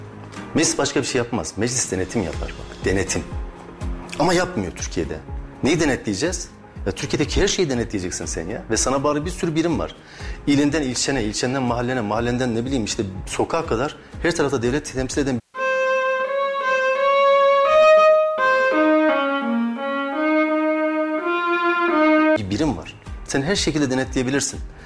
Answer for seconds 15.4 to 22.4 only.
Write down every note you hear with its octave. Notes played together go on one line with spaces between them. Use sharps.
C5
C#5
C5
C#5
D#5
C5
D#4
C#4
A#3
C#4
D#4
D#4
F4
D#4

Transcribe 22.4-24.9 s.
bir birim var. Sen her şekilde denetleyebilirsin.